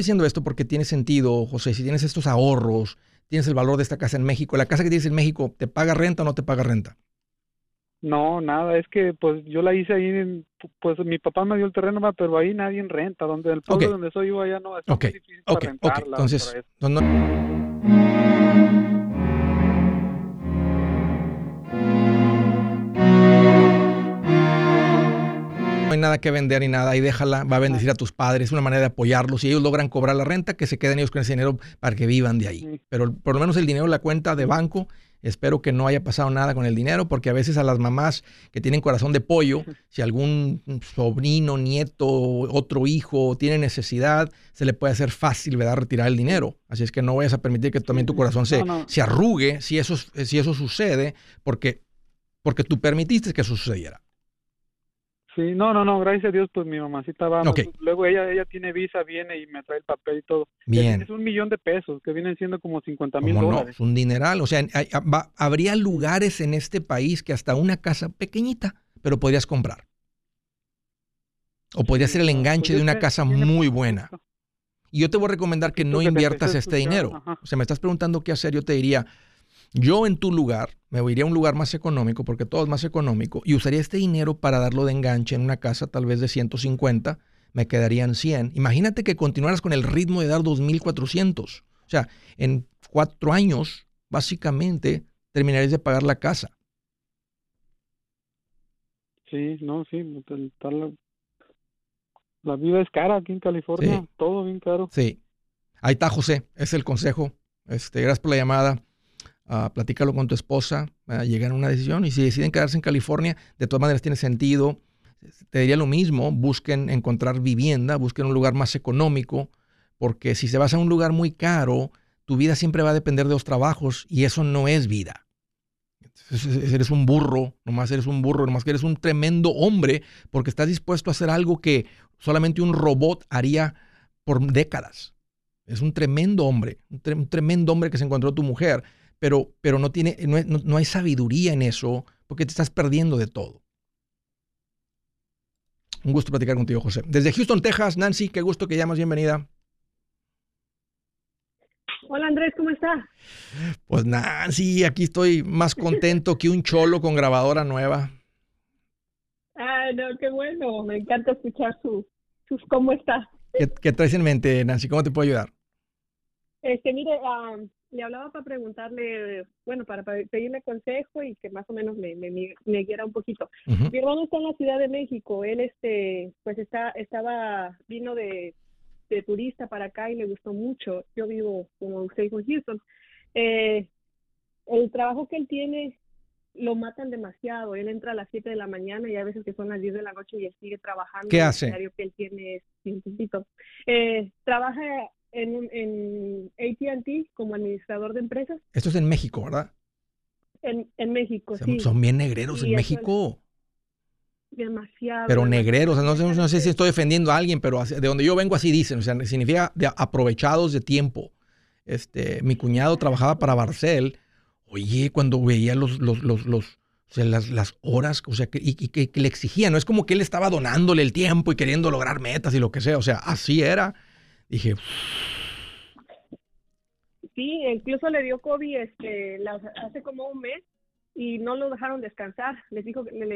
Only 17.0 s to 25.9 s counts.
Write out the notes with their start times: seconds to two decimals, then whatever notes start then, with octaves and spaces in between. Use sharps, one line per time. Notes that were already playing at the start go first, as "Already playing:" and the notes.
Already playing: D#2 D#3 A#3
17.83 A#2 G#3 D#4
19.12 D#2 C#3 F#3
20.40 D#2 C#3 F3
21.68 A#2 G#3 B3 F4
22.96 B2 F#3 B3 D#4 F#4
24.25 D#3 A#3 F4
25.53 B2 F#3 A#3 F4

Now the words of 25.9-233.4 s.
hay nada que vender ni nada, ahí déjala, va a bendecir a tus padres, es una manera de apoyarlos, si ellos logran cobrar la renta, que se queden ellos con ese dinero para que vivan de ahí. Pero por lo menos el dinero, la cuenta de banco, Espero que no haya pasado nada con el dinero, porque a veces a las mamás que tienen corazón de pollo, si algún sobrino, nieto, otro hijo tiene necesidad, se le puede hacer fácil, ¿verdad?, retirar el dinero. Así es que no vayas a permitir que también tu corazón se, se arrugue si eso, si eso sucede, porque, porque tú permitiste que eso sucediera. Sí, no, no, no, gracias a Dios, pues mi mamacita va. Luego ella ella tiene visa, viene y me trae el papel y todo. Bien. Es un millón de pesos, que vienen siendo como 50 mil dólares. No? Es un dineral. O sea, habría lugares en este país que hasta una casa pequeñita, pero podrías comprar. O podría ser el enganche pues de una casa muy buena. Y yo te voy a recomendar que no inviertas este dinero. O sea, me estás preguntando qué hacer, yo te diría, yo en tu lugar me iría a un lugar más económico, porque todo es más económico, y usaría este dinero para darlo de enganche en una casa tal vez de 150, me quedarían 100. Imagínate que continuaras con el ritmo de dar 2.400. O sea, en cuatro años, básicamente, terminarías de pagar la casa. Sí, no, sí, la, vida es cara aquí en California, todo bien caro. Sí. Ahí está, José. Es el consejo. Este, gracias por la llamada. Uh, platícalo con tu esposa. Uh, llegan a una decisión. Y si deciden quedarse en California, de todas maneras tiene sentido. Te diría lo mismo. Busquen encontrar vivienda. Busquen un lugar más económico. Porque si se vas a un lugar muy caro, tu vida siempre va a depender de los trabajos. Y eso no es vida. Eres un burro, nomás eres un burro, nomás que eres un tremendo hombre porque estás dispuesto a hacer algo que solamente un robot haría por décadas. Es un tremendo hombre, un, tremendo hombre que se encontró tu mujer, pero, pero no, tiene, no, hay sabiduría en eso porque te estás perdiendo de todo. Un gusto platicar contigo, José. Desde Houston, Texas, Nancy, qué gusto que llamas, bienvenida. Hola Andrés, ¿cómo estás? Pues Nancy, aquí estoy más contento que un cholo con grabadora nueva. Ah, no, qué bueno, me encanta escuchar sus cómo estás. ¿Qué, traes en mente, Nancy? ¿Cómo te puedo ayudar? Este, mire, le hablaba para preguntarle, bueno, para pedirle consejo y que más o menos me, me, me guiara un poquito. Mi hermano está en la Ciudad de México, él este, pues está, estaba, vino de de turista para acá y le gustó mucho. Yo vivo, como usted dijo, en Houston. Eh, el trabajo que él tiene lo matan demasiado. Él entra a las 7 de la mañana y a veces que son las 10 de la noche y él sigue trabajando. ¿Qué hace? El que él tiene es eh, trabaja en, en AT&T como administrador de empresas. Esto es en México, ¿verdad? En, en México, sí. Son bien negreros en México demasiado. Pero negreros, no, no, sé si estoy defendiendo a alguien, pero de donde yo vengo así dicen, o sea, significa de aprovechados de tiempo. Este, mi cuñado trabajaba para Barcel, oye, cuando veía los, los, los, los o sea, las, las, horas, o sea, que, y, que, le exigía, no es como que él estaba donándole el tiempo y queriendo lograr metas y lo que sea, o sea, así era. Dije, Sí, incluso le dio COVID este, hace como un mes y no lo dejaron descansar. Les dijo, le, le